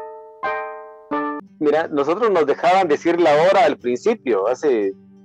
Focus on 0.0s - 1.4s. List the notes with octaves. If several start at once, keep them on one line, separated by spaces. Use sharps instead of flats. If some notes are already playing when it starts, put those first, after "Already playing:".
Already playing: A4 D#5
A4 D#5 G5 C6
D4 A4 D5